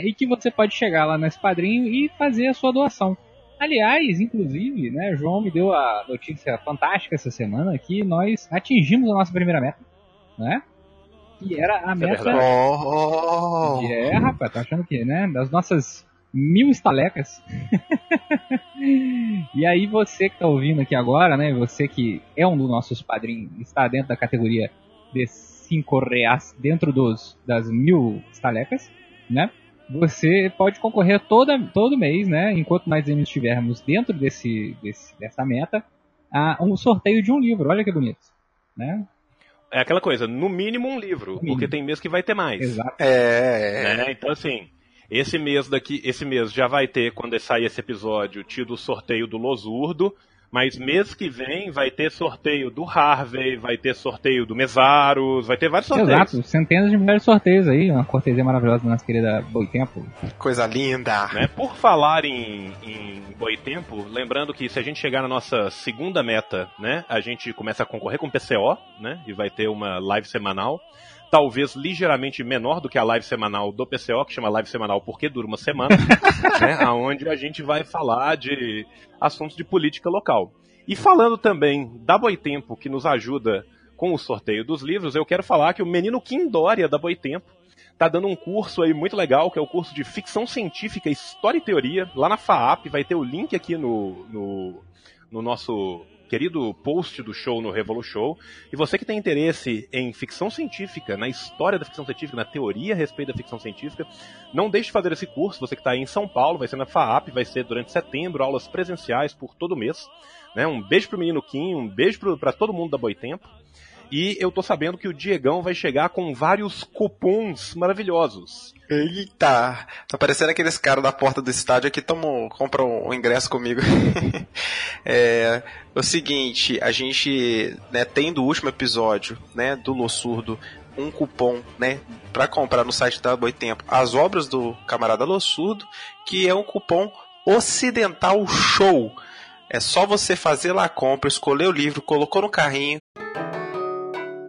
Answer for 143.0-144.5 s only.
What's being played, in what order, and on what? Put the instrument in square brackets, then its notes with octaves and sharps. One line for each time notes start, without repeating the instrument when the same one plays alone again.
[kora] G#4 A4
[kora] D3 E3 D#5 [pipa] C4
[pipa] A3 [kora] F#4
[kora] F#3 [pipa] D#5
[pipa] E4 F#5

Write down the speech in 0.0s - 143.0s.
E que você pode chegar lá nesse padrinho e fazer a sua doação. Aliás, inclusive, né, João me deu a notícia fantástica essa semana que nós atingimos a nossa primeira meta, né? Que era a meta. verdade. Oh! É, rapaz, tá achando que, né? Das nossas mil estalecas. e aí você que tá ouvindo aqui agora, né? Você que é um dos nossos padrinhos, está dentro da categoria de 5 reais, dentro dos, das mil estalecas, né? Você pode concorrer toda, todo mês, né? Enquanto nós ainda estivermos dentro desse, desse, dessa meta, a um sorteio de um livro. Olha que bonito, né? É aquela coisa, no mínimo um livro, mínimo. porque tem mês que vai ter mais. Exato. É. né? Então assim, esse mês daqui, esse mês já vai ter, quando sair esse episódio, tido o sorteio do Losurdo, mas mês que vem vai ter sorteio do Harvey, vai ter sorteio do Mesaros, vai ter vários sorteios. Exato, centenas de milhares de sorteios aí, uma cortesia maravilhosa da nossa querida Boitempo. Coisa linda. Né? Por falar em, em Boitempo, lembrando que se a gente chegar na nossa segunda meta, né, a gente começa a concorrer com o PCO, né, e vai ter uma live semanal, talvez ligeiramente menor do que a live semanal do PCO, que chama live semanal porque dura uma semana, né, aonde a gente vai falar de assuntos de política local. E falando também da Boitempo, que nos ajuda com o sorteio dos livros, eu quero falar que o menino Kim Dória da Boitempo tá dando um curso aí muito legal, que é o curso de ficção científica, história e teoria, lá na FAAP, vai ter o link aqui no, no, no nosso querido post do show no Revolu Show. E você que tem interesse em ficção científica, na história da ficção científica, na teoria a respeito da ficção científica, não deixe de fazer esse curso. Você que está em São Paulo, vai ser na FAAP, vai ser durante setembro, aulas presenciais por todo mês. Né? Um beijo pro menino Kim, um beijo para todo mundo da Boitempo. E eu tô sabendo que o Diegão vai chegar com vários cupons maravilhosos. Eita! Tá parecendo aqueles caras da porta do estádio que tomam, um ingresso comigo. é, o seguinte, a gente né, tem do último episódio né, do Lo Surdo um cupom, né, para comprar no site da Boitempo as obras do camarada Lo Surdo, que é um cupom Ocidental Show. É só você fazer lá a compra, escolher o livro, colocou no carrinho.